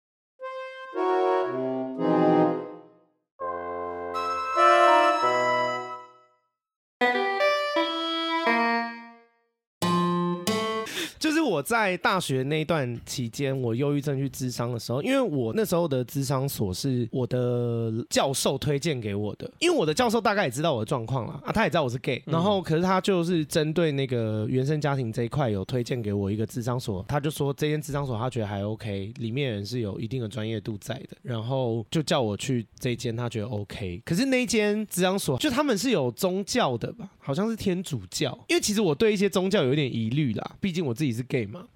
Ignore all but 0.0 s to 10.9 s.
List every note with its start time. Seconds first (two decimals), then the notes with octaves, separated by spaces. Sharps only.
0.42 C5
0.95 E4 F#4 A#4 C#5
1.45 C3
1.97 B2 E3 F3 C4 D#4 G#4
3.41 F2 C5
4.14 E6
4.57 F4 D5 E5
4.87 D#4 E4
5.22 B2 B5
7.01 B3
7.15 G4
7.40 D5
7.76 E4
8.47 A#3
9.82 F3
10.47 A3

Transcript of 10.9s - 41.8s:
就是我在大学那段期间，我忧郁症去咨商的时候，因为我那时候的咨商所是我的教授推荐给我的，因为我的教授大概也知道我的状况了啊。他也知道我是 gay，然后可是他就是针对那个原生家庭这一块有推荐给我一个咨商所，他就说这间咨商所他觉得还 OK，里面人是有一定的专业度在的，然后就叫我去这间，他觉得 OK。可是那间咨商所就他们是有宗教的吧，好像是天主教，因为其实我对一些宗教有点疑虑啦，毕竟我自己是 gay 嘛。